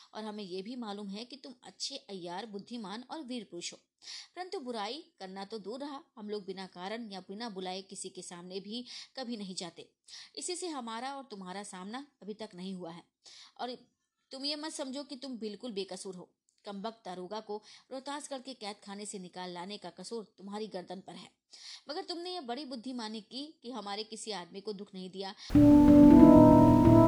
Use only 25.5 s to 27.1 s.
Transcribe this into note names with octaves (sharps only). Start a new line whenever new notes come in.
A#2 D4
B3
G3 D4
B3
E4
G3 D#4
A#2
A#2
A#2
A#2 E4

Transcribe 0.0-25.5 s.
और हमें यह भी मालूम है कि तुम अच्छे अयार बुद्धिमान और वीर पुरुष हो। परंतु बुराई करना तो दूर रहा। हम लोग बिना कारण या बिना बुलाए किसी के सामने भी कभी नहीं जाते। इसी से हमारा और तुम्हारा सामना अभी तक नहीं हुआ है। और तुम ये मत समझो कि तुम बिल्कुल बेकसूर हो। कम्बक दारोगा को रोहतास करके कैद खाने से निकाल लाने का कसूर तुम्हारी गर्दन पर है। मगर तुमने यह बड़ी बुद्धिमानी की कि हमारे किसी आदमी को दुख नहीं दिया